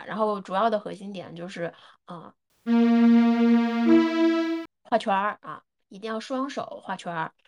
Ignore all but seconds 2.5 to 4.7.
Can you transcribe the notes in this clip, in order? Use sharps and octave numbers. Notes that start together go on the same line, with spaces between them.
A#3
E4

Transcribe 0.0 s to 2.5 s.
然后主要的核心点就是啊，